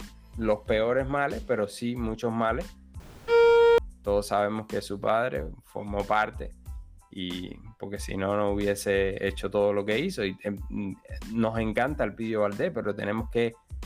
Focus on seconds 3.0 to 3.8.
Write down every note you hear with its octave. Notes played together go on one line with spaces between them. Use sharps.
A#4